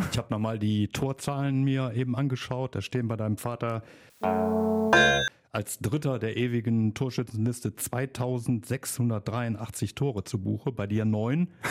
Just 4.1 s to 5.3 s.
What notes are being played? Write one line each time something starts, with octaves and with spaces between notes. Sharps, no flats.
F#2 A3
C#2 F4 G6 G#6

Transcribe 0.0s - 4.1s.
Ich habe nochmal die Torzahlen mir eben angeschaut. Da stehen bei deinem Vater